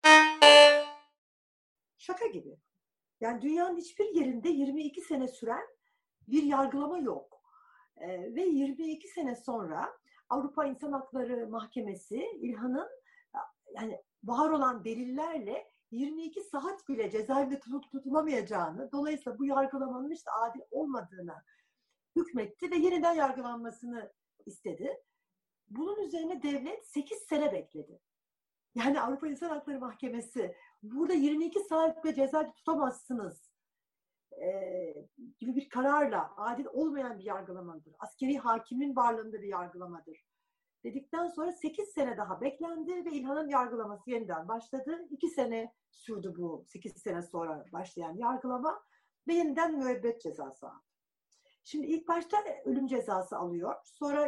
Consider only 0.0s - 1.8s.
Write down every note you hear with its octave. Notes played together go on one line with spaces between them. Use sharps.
D#4
D4